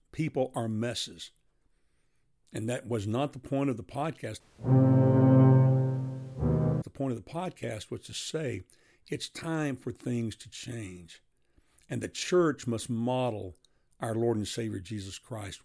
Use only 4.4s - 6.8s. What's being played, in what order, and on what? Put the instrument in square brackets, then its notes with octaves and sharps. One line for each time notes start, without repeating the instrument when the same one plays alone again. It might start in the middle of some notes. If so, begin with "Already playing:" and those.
[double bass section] A1 C3
D#2 G#2 B2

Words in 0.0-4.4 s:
People are messes. And that was not the point of the podcast.